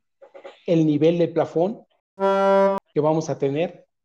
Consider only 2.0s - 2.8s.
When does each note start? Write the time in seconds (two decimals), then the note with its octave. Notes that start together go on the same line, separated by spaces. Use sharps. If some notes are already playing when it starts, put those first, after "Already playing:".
2.20 G3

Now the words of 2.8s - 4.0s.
que vamos a tener